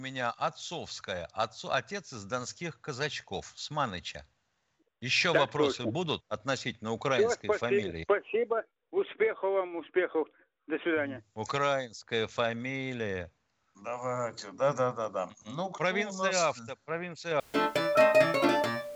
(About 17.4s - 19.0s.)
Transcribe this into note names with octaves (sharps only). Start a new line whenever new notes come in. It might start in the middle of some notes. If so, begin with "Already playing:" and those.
F3 A3 D4
E3 D5
A3 C4 D#5
D#5
E3 D5
C#5
A3 D4 F4
D5
A#2 D5